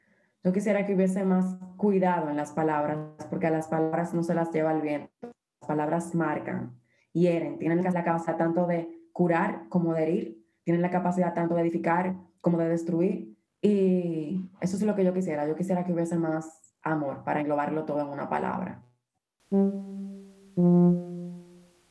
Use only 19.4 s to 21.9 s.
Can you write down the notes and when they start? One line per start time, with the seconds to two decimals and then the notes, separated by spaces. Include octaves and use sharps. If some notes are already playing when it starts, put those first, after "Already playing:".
19.52 G3
20.57 F3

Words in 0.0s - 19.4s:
Yo quisiera que hubiese más cuidado en las palabras, porque a las palabras no se las lleva el viento. Las palabras marcan, hieren, tienen la capacidad tanto de curar como de herir, tienen la capacidad tanto de edificar como de destruir. Y eso es lo que yo quisiera. Yo quisiera que hubiese más amor para englobarlo todo en una palabra.